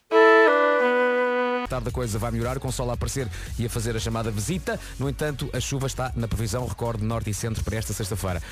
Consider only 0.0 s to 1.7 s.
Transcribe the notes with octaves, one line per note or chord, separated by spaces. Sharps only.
E4 A4
D4 B4
B3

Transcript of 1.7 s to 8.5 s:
tarde a coisa vai melhorar, com sol a aparecer e a fazer a chamada visita Rita. No entanto, a chuva está na previsão, recorde norte e centro para esta sexta-feira.